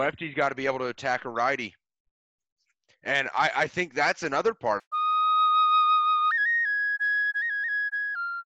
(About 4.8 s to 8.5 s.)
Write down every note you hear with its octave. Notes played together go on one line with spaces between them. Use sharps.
D#6
A#6
G#6
A#6
G#6
G#6
G#6
A#6
G#6
A#6
G#6
G#6
F6